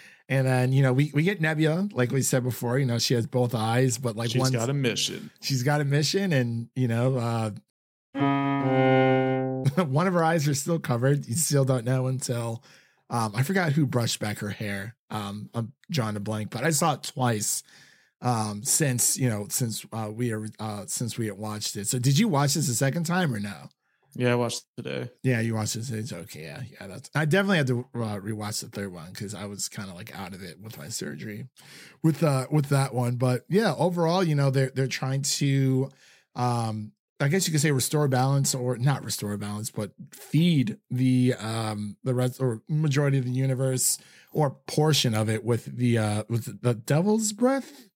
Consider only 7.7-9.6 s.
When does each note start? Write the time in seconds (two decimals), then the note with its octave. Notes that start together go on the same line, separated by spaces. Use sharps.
8.16 C#3
8.63 C3